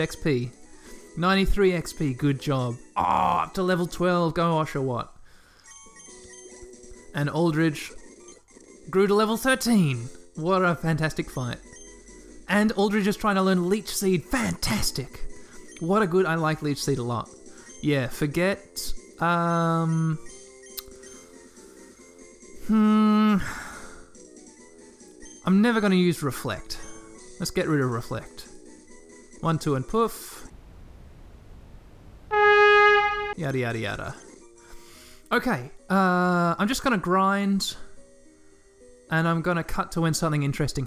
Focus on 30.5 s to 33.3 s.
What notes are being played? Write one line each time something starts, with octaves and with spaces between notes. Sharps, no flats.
G#4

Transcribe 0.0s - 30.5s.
XP. 93 XP, good job. Oh, up to level 12. Go, Oshawott and Aldridge grew to level 13. What a fantastic fight. And Aldridge is trying to learn Leech Seed. Fantastic. What a good. I like Leech Seed a lot. Yeah, forget. Um. Hmm. I'm never going to use Reflect. Let's get rid of Reflect. One, two, and poof.